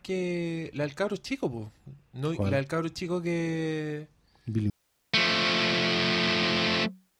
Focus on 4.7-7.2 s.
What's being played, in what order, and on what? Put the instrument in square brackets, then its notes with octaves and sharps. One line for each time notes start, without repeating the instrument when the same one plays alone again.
[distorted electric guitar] F3 A3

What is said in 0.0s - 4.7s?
que... La del cabro chico, pues. No, ¿Cuál? la del cabro chico que... Billy